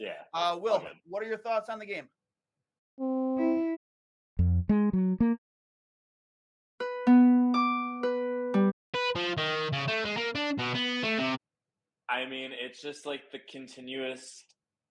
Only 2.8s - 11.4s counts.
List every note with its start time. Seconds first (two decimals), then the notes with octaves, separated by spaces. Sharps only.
3.00 C4
3.38 E4
4.39 F2
4.69 G#3
4.93 F#3
5.20 A#3
6.80 B4
7.07 B3
7.54 D6
8.03 B4
8.54 G3
8.95 B4
9.16 F3
9.37 D#3
9.72 C#3
9.88 A3
10.05 G#3
10.17 A#3
10.35 D4
10.58 B2
10.74 B3
11.03 A3
11.18 C3